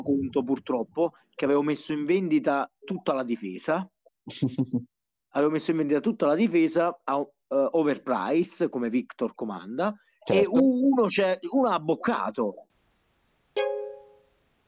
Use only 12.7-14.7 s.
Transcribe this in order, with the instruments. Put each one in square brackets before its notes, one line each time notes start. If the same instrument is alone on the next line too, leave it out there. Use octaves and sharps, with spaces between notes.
[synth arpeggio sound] G#4 C5 C#5 G#5